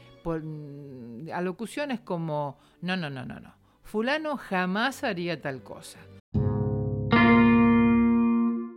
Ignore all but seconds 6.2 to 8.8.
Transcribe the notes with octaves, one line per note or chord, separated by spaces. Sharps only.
C#2 G#2 B2
A#3 F4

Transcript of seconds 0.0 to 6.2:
alocuciones como no, no, no, no, no. Fulano jamás haría tal cosa